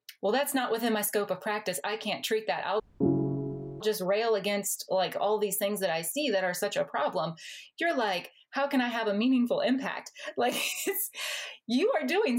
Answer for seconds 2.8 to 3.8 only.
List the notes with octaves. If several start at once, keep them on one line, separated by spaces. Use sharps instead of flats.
C#3 F#3 C#4 E4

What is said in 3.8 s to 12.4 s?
just rail against like all these things that I see that are such a problem. You're like, how can I have a meaningful impact? Like you are doing